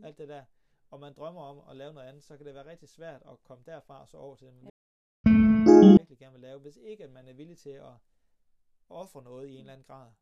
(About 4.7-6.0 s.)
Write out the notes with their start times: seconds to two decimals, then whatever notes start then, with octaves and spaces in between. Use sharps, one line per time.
5.26 A3
5.66 D#4 F4 G#4
5.82 G3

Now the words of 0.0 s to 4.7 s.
alt det der, og man drømmer om at lave noget andet, så kan det være rigtig svært at komme derfra og så over til det, man ja.